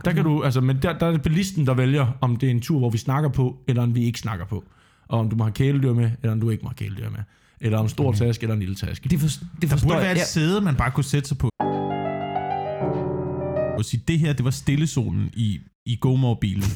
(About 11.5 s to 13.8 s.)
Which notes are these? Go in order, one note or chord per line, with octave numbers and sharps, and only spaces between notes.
G2 D3 G3 B3 G#5
G5
F5
E5
F5
F#5
G5
D#5
F1 F2 D3 F#3
D5
D#5